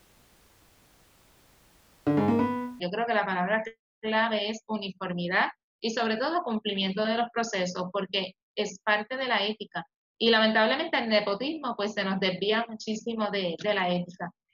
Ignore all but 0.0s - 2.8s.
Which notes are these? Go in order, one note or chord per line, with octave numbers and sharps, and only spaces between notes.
D3
G#2
A#3
B3